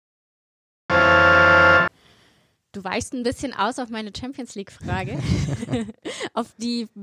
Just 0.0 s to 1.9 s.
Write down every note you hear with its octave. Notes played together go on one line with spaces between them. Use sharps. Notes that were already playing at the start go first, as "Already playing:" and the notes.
F2 E3 C5 C#5 F5 A5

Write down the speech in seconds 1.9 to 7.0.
Du weichst ein bisschen aus auf meine Champions League-Frage, auf die